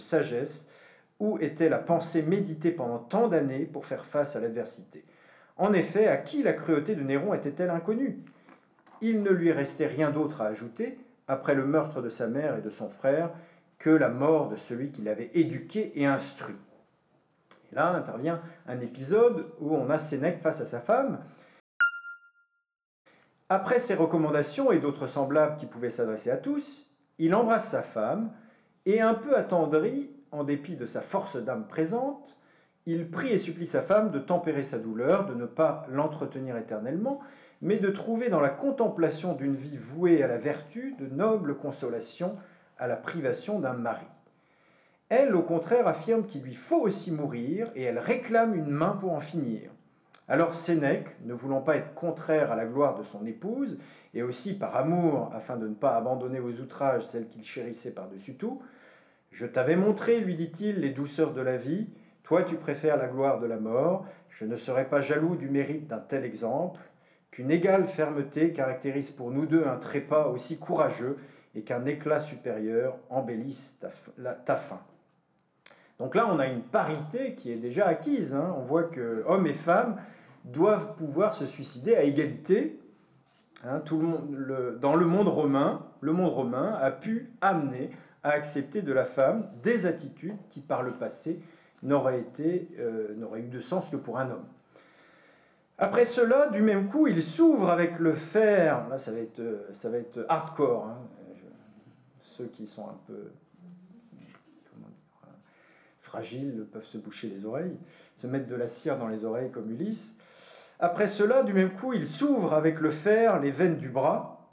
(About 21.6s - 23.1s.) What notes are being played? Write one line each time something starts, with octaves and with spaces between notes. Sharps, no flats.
F6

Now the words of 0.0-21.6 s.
sagesse, où était la pensée méditée pendant tant d'années pour faire face à l'adversité. En effet, à qui la cruauté de Néron était-elle inconnue? Il ne lui restait rien d'autre à ajouter, après le meurtre de sa mère et de son frère, que la mort de celui qui l'avait éduqué et instruit. Et là intervient un épisode où on a Sénèque face à sa femme.